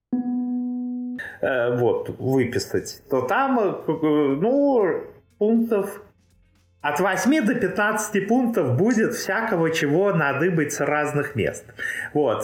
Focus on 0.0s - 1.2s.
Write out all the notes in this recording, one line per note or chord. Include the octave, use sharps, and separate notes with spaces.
B3